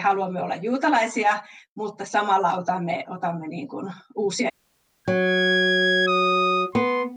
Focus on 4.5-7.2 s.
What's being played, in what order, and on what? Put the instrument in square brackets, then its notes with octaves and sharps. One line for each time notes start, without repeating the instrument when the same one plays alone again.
[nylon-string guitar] F#3 [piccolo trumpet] G#6
[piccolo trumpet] D#6
[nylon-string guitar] B3 [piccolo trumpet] C6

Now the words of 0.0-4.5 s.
haluamme olla juutalaisia, mutta samalla otamme, otamme niin kuin uusia